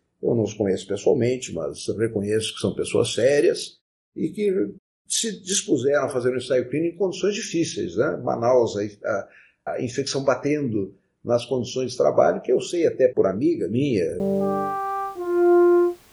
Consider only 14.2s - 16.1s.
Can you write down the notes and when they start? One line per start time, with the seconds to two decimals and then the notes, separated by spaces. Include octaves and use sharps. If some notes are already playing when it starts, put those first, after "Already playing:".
Already playing: G2 D3 G3
14.41 G4
15.18 F4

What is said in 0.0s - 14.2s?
Eu não os conheço pessoalmente, mas reconheço que são pessoas sérias e que se dispuseram a fazer um ensaio clínico em condições difíceis. Né? Manaus, a, a infecção batendo nas condições de trabalho, que eu sei até por amiga minha,